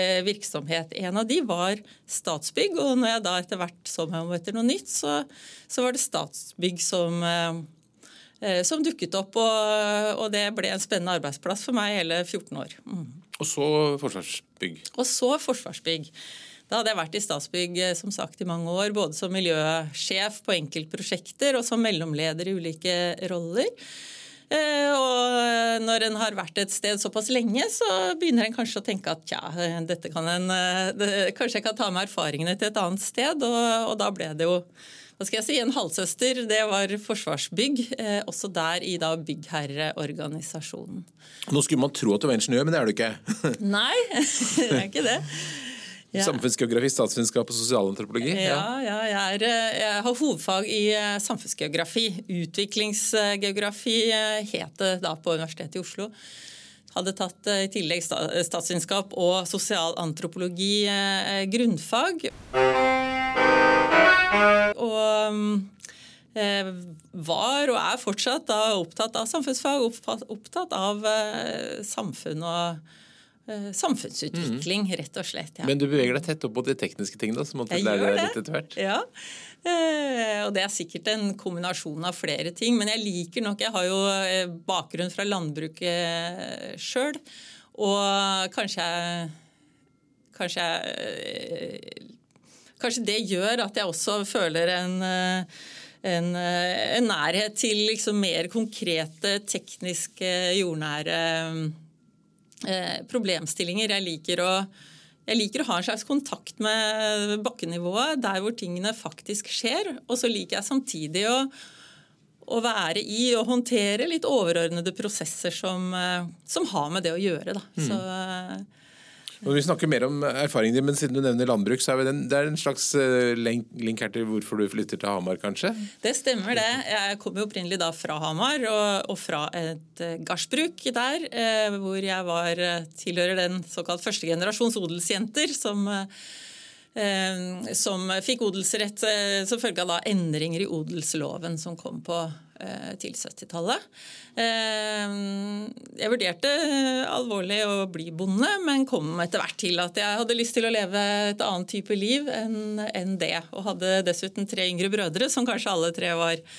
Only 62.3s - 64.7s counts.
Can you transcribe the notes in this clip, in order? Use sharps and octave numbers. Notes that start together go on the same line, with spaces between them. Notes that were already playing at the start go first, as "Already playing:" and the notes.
C3
C4
C3 D#3 G#3 B3 C4
E3 F#3 A3 D#4 E4
F#4
G#3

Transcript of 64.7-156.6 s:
og Eh, var og er fortsatt opptatt av samfunnsfag, opptatt av eh, samfunn og eh, samfunnsutvikling, mm. rett og slett. Ja. Men du beveger deg tett opp mot de tekniske tingene, så måtte jeg lære deg litt etter hvert? Ja, og det er sikkert en kombinasjon av flere ting. Men jeg liker nok Jeg har jo bakgrunn fra landbruket sjøl, og kanskje jeg Kanskje jeg Kanskje det gjør at jeg også føler en en, eh, en nærhet til liksom mer konkrete, tekniske, jordnære eh, problemstillinger. Jeg liker, å, jeg liker å ha en slags kontakt med bakkenivået, der hvor tingene faktisk skjer. Og så liker jeg samtidig å, å være i og håndtere litt overordnede prosesser som, eh, som har med det å gjøre. Da. Mm. Så og Vi snakker mer om erfaringen din, men siden du nevner landbruk, så er det, en slags eh, link her til hvorfor du flytter til Hamar, kanskje? Det stemmer det. Jeg kommer jo opprinnelig da fra Hamar, og fra et eh, gardsbruk der, eh, hvor jeg var tilhører den såkalt første generasjons odelsjenter som som fikk odelsrett som følge av da endringer i odelsloven som kom på Eh, til 70-tallet. Eh, jeg vurderte alvorlig å bli bonde, men kom etter hvert til at jeg hadde lyst til å leve et annet type liv enn det. Og hadde dessuten tre yngre brødre som kanskje alle tre var,